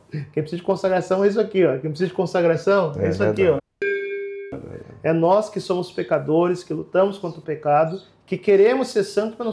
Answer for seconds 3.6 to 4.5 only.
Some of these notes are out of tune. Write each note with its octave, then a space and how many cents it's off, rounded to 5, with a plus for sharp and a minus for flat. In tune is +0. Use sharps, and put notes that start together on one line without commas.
G4 +30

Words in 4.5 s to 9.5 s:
É nós que somos pecadores, que lutamos contra o pecado, que queremos ser santos, mas não